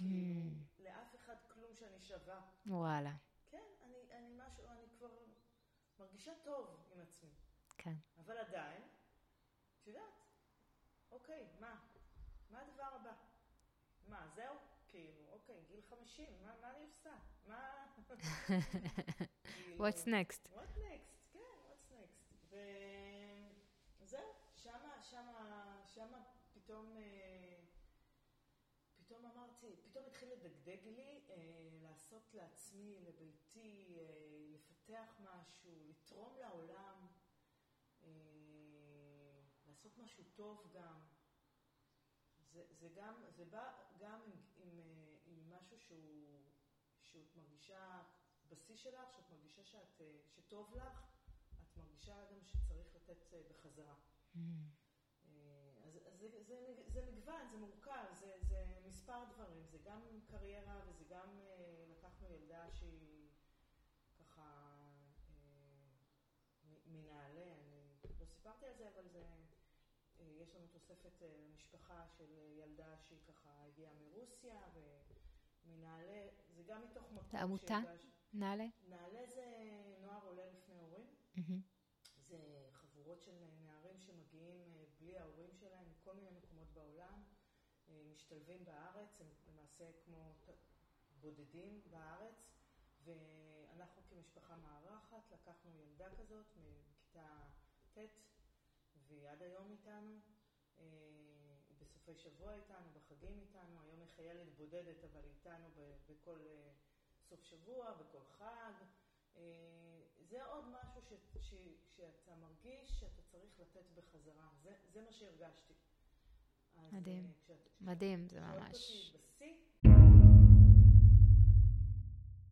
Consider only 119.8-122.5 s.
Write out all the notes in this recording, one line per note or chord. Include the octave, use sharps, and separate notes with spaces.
F#1 B1 G#2